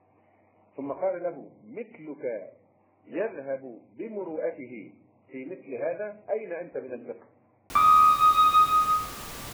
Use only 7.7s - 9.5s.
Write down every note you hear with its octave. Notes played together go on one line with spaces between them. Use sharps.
D6 D#6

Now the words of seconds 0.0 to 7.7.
ثم قال له مثلك يذهب بمروءته في مثل هذا. أين أنت من الفقه؟